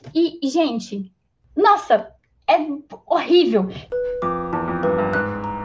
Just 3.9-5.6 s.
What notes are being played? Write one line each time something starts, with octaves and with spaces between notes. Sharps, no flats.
B4
F2 D6
E2 A5
F2
G2 B4
G2
G#2 F#6
A#5